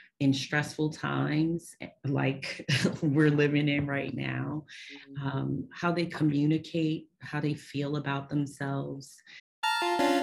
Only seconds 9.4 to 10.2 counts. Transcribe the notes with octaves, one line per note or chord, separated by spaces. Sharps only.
A5 A#5 F6
F4
C#4 D4 F4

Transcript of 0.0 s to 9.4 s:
in stressful times like we're living in right now, mm-hmm. um, how they communicate, how they feel about themselves,